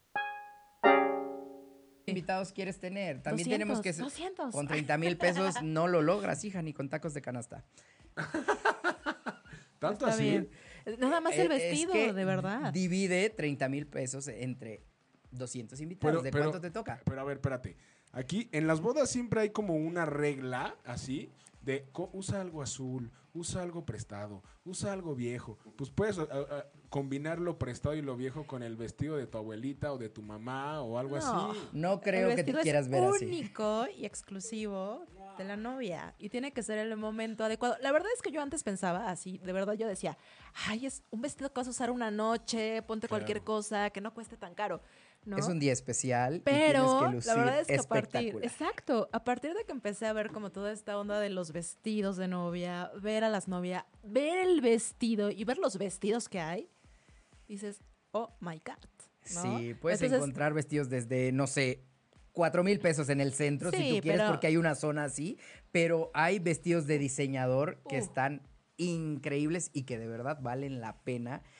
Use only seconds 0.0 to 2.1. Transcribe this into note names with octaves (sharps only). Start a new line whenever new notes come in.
G#5
C#4 G4 G#4 D5 F5 A#5